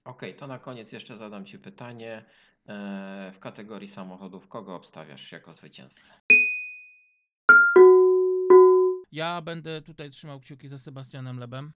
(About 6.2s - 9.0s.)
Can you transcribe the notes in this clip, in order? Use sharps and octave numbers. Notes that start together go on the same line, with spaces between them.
D#7
F6
F#4
F#4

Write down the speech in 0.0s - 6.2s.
Okej, to na koniec jeszcze zadam Ci pytanie. E, W kategorii samochodów, kogo obstawiasz jako zwycięzcę?